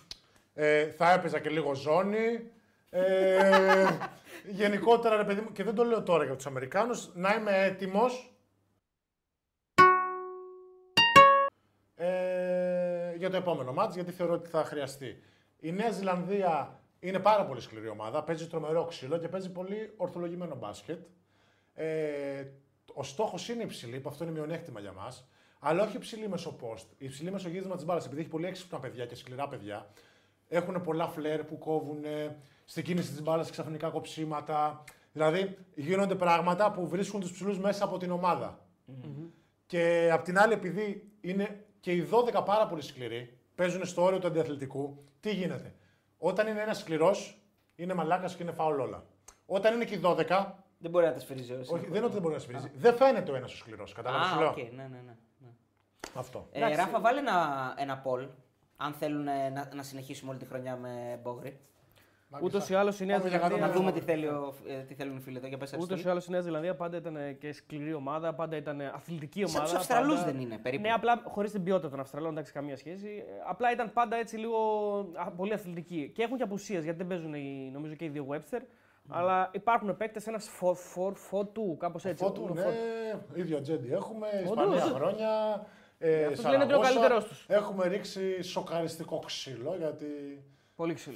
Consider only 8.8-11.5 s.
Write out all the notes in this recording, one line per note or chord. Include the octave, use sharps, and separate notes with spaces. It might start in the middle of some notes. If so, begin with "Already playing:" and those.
F#4
A#5
C#5